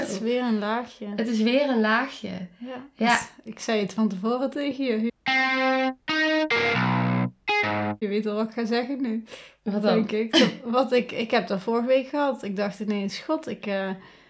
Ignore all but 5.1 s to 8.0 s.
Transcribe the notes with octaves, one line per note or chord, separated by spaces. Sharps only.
C4
D#4
G2 A#3
B1
G#4
G#2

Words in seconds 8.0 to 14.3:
Je weet al wat ik ga zeggen nu. Wat dan? Denk ik. Wat ik, ik heb dat vorige week gehad. Ik dacht ineens, god, ik, eh,